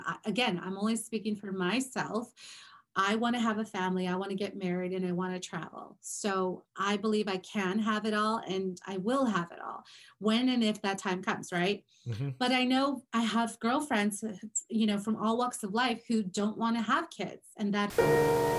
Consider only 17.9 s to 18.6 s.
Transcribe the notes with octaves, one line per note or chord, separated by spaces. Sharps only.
E1 D2 D3 A#4